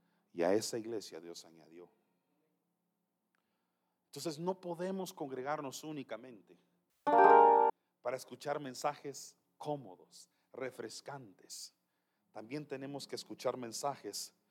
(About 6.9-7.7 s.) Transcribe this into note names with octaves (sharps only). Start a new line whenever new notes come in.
D4
A#3
G4
G#3
A#4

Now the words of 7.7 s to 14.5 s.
para escuchar mensajes cómodos, refrescantes. También tenemos que escuchar mensajes